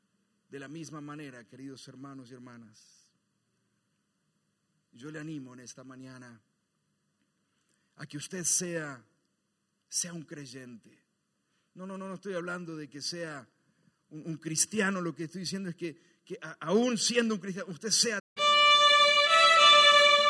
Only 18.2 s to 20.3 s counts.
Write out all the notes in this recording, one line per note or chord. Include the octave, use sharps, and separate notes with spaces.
D5
E5
D5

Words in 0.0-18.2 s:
De la misma manera, queridos hermanos y hermanas, yo le animo en esta mañana a que usted sea, sea un creyente. No, no, no, no estoy hablando de que sea un, cristiano, lo que estoy diciendo es que, que aún siendo un cristiano, usted sea